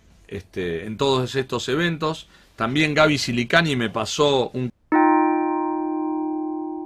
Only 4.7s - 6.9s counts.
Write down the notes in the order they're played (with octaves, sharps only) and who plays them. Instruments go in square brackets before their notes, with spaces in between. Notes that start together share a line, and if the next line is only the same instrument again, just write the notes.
[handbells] D#4 F4 G5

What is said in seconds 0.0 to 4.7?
este, en todos estos eventos. También Gaby Silicani me pasó un